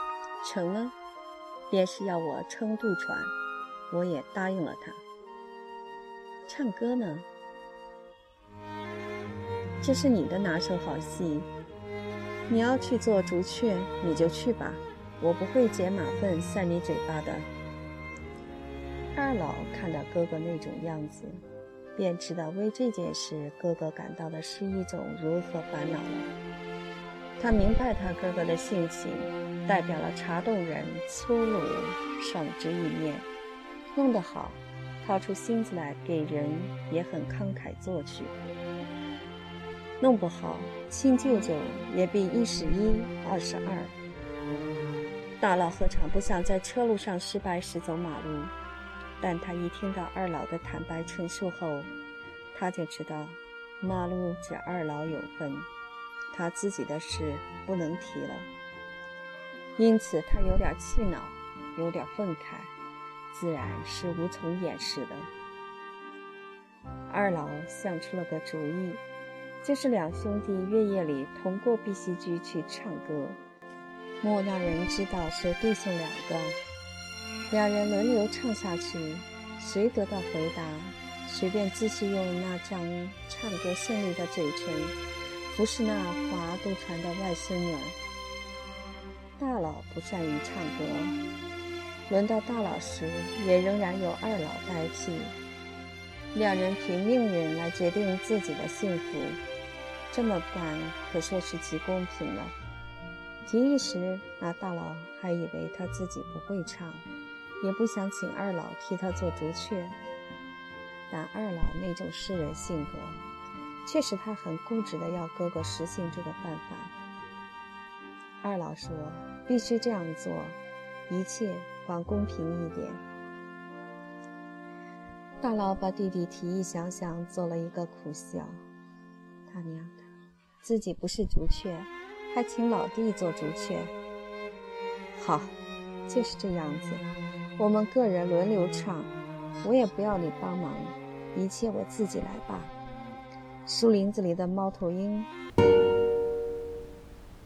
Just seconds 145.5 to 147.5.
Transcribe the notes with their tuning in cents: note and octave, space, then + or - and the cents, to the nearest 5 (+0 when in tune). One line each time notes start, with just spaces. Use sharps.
D4 +0 F#4 +0 A#4 +0